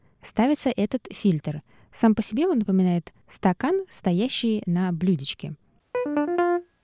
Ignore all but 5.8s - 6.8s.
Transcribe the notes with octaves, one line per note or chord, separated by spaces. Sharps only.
B4
D4
D4
F4
F4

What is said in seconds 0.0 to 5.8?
ставится этот фильтр. Сам по себе он напоминает стакан, стоящий на блюдечке.